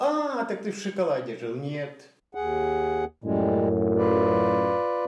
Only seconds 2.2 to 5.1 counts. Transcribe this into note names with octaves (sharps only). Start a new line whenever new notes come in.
D#2 G#4 F#5
F#2 A2 G3 G#3
F4 B4 D5